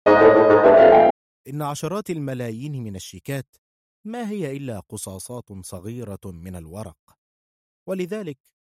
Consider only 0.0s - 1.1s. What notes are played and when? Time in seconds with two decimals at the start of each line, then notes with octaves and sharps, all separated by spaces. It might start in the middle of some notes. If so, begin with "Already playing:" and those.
0.06 G#2 D#5
0.20 A2
0.35 A2
0.49 G#2
0.63 G2 E5
0.78 F2 F5
0.92 G5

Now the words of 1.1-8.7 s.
إن عشرات الملايين من الشيكات ما هي إلا قصاصات صغيرة من الورق ولذلك